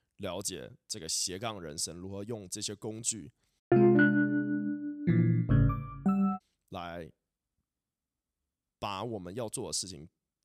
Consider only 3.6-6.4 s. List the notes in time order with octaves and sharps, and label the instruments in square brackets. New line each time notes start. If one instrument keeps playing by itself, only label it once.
[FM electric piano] C3 G#3 [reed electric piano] F4
[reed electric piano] D4 F#6
[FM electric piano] A#2 E3 F3
G1 A2 C#3
D6
[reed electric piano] G3 [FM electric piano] F#5 E6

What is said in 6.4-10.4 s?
来把我们要做的事情